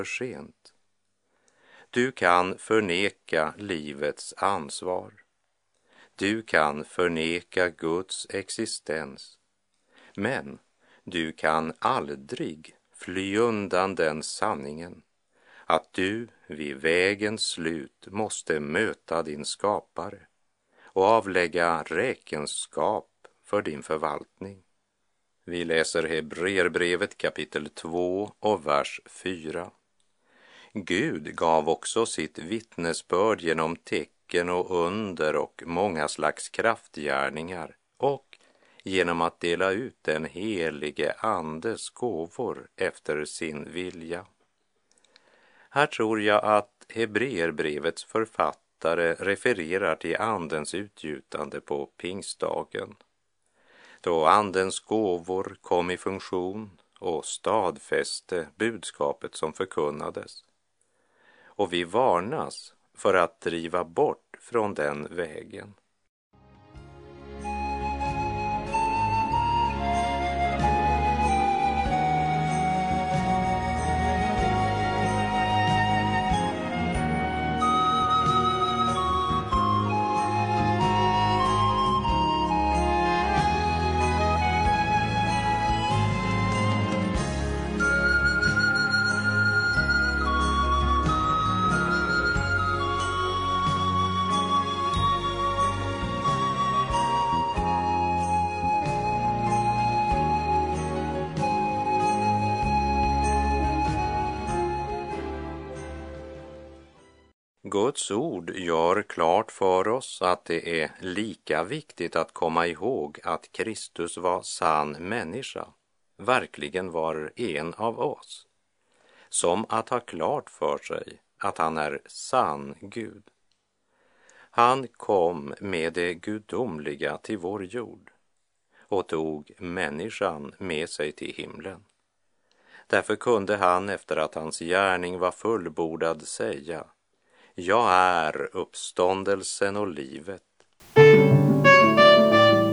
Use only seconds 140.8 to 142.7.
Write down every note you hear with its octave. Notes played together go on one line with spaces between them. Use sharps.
D3 A4
G3 C#4
D3
G3 C#4
F#3 C#5
A3 E4
F#3 D5
A3 E4
A2 D5
E3 G3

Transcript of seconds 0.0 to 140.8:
sent. Du kan förneka livets ansvar. Du kan förneka Guds existens. Men du kan aldrig fly undan den sanningen att du vid vägens slut måste möta din skapare och avlägga räkenskap för din förvaltning. Vi läser Hebreerbrevet kapitel 2 och vers 4. Gud gav också sitt vittnesbörd genom tecken och under och många slags kraftgärningar och genom att dela ut den helige Andes gåvor efter sin vilja. Här tror jag att Hebreerbrevets författare refererar till Andens utgjutande på pingstdagen, då Andens gåvor kom i funktion och stadfäste budskapet som förkunnades. Och vi varnas för att driva bort från den vägen. Guds ord gör klart för oss att det är lika viktigt att komma ihåg att Kristus var sann människa, verkligen var en av oss, som att ha klart för sig att han är sann Gud. Han kom med det gudomliga till vår jord och tog människan med sig till himlen. Därför kunde han efter att hans gärning var fullbordad säga jag är uppståndelsen och livet.